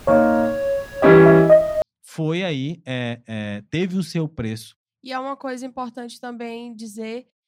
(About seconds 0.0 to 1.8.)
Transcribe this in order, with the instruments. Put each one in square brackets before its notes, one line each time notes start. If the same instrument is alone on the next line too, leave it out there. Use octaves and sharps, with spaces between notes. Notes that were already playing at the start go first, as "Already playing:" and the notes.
[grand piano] A#2 A#3 D#4 [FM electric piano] C#5
[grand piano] E3 G3 C#4 E4 G4 [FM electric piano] D#5
[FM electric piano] E5
D#5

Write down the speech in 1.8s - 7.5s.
foi aí, é, é, teve o seu preço. E é uma coisa importante também dizer